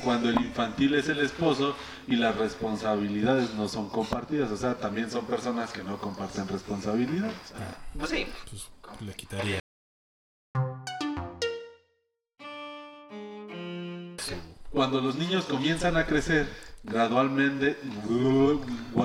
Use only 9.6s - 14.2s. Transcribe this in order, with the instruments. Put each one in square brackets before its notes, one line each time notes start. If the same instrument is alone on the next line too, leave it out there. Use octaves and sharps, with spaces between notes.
[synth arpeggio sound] C3
F#5
D4
F2
A#4
[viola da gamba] D4
G#3
F3